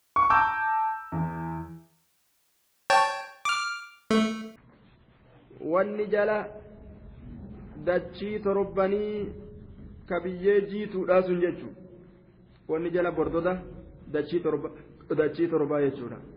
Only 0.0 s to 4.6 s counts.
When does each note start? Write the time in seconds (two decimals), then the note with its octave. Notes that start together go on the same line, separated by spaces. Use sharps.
0.16 C#6
0.30 A5 A#5 D6 E6 G6
1.12 E2
2.90 C#5 G5 A5
3.45 D6 F6
4.10 A3